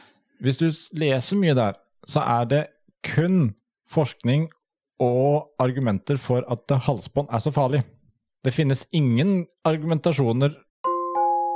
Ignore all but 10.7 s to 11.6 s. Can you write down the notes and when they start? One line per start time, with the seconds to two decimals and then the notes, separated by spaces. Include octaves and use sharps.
10.84 F4 C5 C6
11.15 F4 C5 G#5